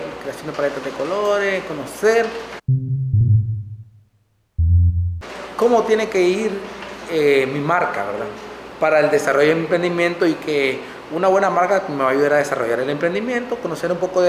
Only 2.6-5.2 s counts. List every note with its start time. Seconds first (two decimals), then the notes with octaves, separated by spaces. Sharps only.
2.68 C3
3.13 G#2
3.21 A#2
3.28 G#2
4.58 E2
4.69 F2